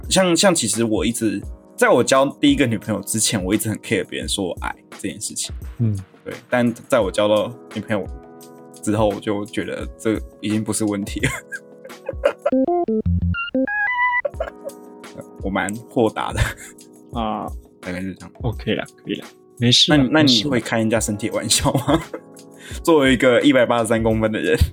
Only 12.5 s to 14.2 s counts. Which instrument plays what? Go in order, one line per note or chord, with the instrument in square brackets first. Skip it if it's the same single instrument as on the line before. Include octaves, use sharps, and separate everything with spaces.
[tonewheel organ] C4
F4
A3
F2
F2
F6
C4
G#5
B5